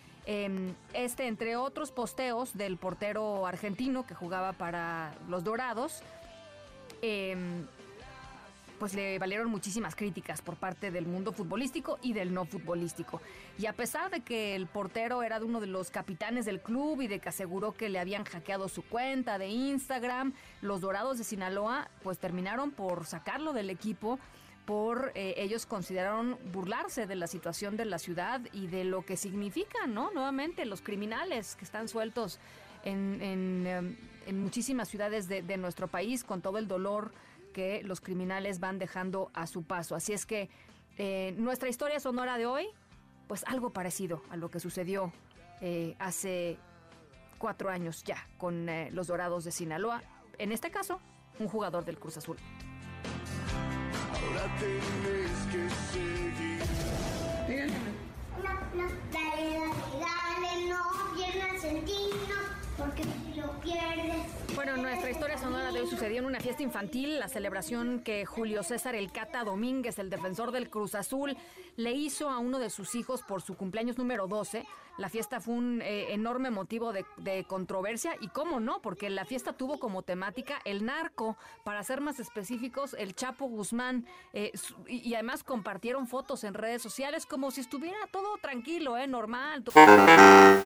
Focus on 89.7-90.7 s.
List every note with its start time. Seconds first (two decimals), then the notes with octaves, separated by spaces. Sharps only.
89.76 D#3
89.87 G#2
89.97 G2
90.07 E3
90.17 G2